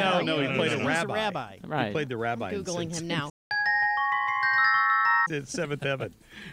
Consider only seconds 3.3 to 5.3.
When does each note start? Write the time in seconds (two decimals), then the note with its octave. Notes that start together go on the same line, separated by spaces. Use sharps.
3.51 G#5 G#6
3.66 G#5 A#6
3.82 G#5
3.97 C#6
4.12 C6 B6
4.27 C6 C7
4.43 G6 A#6
4.54 A#6
4.58 E6
4.64 A6
4.74 C#6
4.90 E6
5.05 A#5 A#6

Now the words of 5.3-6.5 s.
in Seventh Heaven.